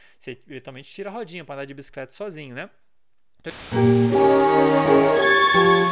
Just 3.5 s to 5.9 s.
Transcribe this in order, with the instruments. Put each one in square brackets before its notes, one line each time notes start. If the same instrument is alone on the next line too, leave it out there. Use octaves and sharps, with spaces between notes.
[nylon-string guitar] A#2 A#3 G4
[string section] D#3 C#4 [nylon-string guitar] G4 G#5
[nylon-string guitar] E4 G#4
[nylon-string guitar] G4 [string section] C#6 G#6 A6
[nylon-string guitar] F3 G4 C#5